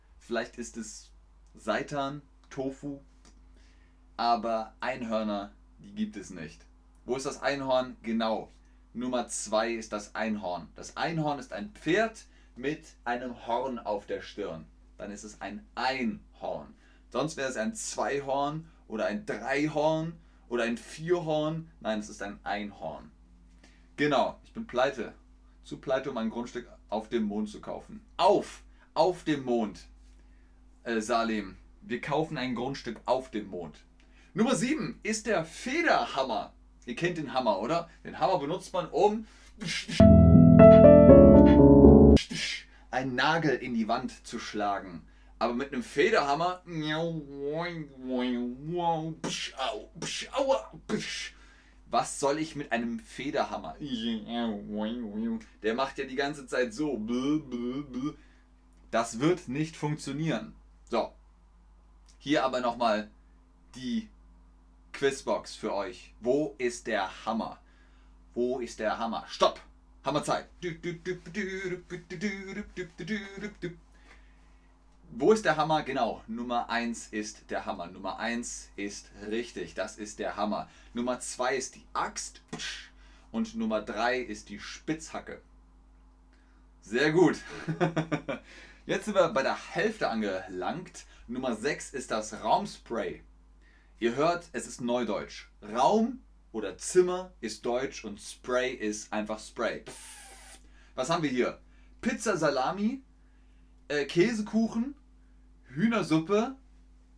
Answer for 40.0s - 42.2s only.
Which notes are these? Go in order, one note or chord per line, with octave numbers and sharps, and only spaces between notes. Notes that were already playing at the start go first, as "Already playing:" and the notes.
Already playing: E1 G#2 E5
E2
E1
A3 E5
D4 D5
C#2 C#5
D4
C#3
D2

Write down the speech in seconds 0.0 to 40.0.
Vielleicht ist es Seitan, Tofu. Aber Einhörner, die gibt es nicht. Wo ist das Einhorn? Genau. Nummer 2 ist das Einhorn. Das Einhorn ist ein Pferd mit einem Horn auf der Stirn. Dann ist es ein Einhorn. Sonst wäre es ein Zweihorn oder ein Dreihorn oder ein Vierhorn. Nein, es ist ein Einhorn. Genau, ich bin pleite. Zu pleite, um ein Grundstück auf dem Mond zu kaufen. Auf! Auf dem Mond. Äh, Salim, wir kaufen ein Grundstück auf dem Mond. Nummer 7 ist der Federhammer. Ihr kennt den Hammer, oder? Den Hammer benutzt man, um